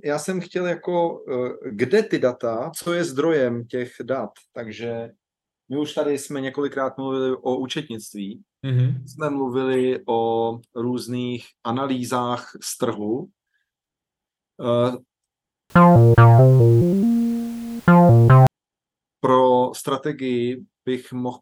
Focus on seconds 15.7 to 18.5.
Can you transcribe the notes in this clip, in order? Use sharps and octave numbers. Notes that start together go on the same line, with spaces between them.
F3
A#2
A#2
C3
A#2
F3
G3
A#3
F3
A#2
C3